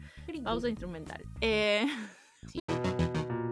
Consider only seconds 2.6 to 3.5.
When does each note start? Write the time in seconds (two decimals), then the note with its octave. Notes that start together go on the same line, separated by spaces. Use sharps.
2.69 E2 B2 E3
2.84 F#2 F#3
2.99 E2 E3
3.14 D#2 D#3
3.30 A#2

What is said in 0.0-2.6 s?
Cri, Pausa cri. instrumental. Eh, Sí.